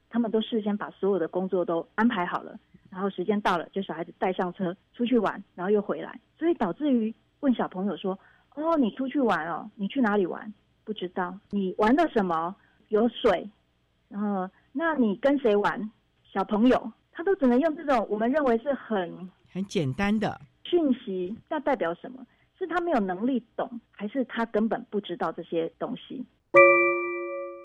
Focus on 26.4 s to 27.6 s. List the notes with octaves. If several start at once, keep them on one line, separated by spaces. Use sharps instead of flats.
F4 C#5 D6 B6 D7